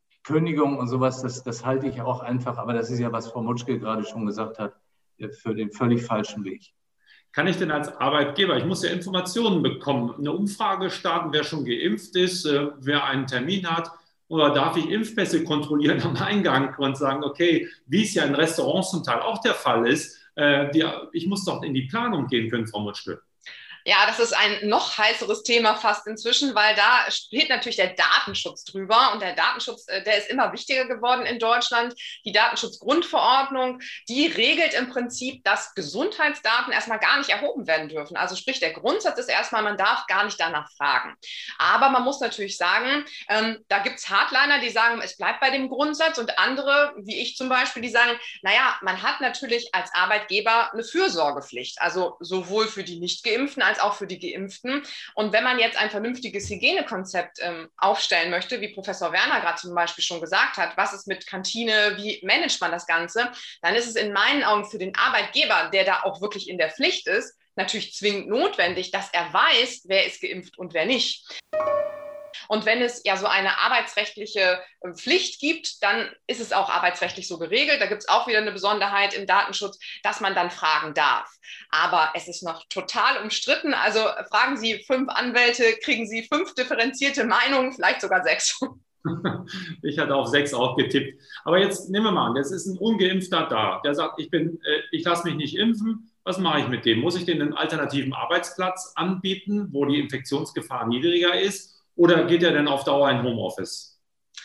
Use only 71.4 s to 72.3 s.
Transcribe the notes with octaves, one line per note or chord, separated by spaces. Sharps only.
D#5
C#6
D5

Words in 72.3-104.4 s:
Und wenn es ja so eine arbeitsrechtliche äh, Pflicht gibt, dann ist es auch arbeitsrechtlich so geregelt. Da gibt es auch wieder eine Besonderheit im Datenschutz, dass man dann fragen darf. Aber es ist noch total umstritten. Also fragen Sie fünf Anwälte, kriegen Sie fünf differenzierte Meinungen, vielleicht sogar sechs. Ich hatte auf sechs auch getippt. Aber jetzt nehmen wir mal an, jetzt ist ein Ungeimpfter da, der sagt, ich, bin, äh, ich lasse mich nicht impfen was mache ich mit dem? Muss ich den einen alternativen Arbeitsplatz anbieten, wo die Infektionsgefahr niedriger ist? Oder geht er denn auf Dauer in Homeoffice?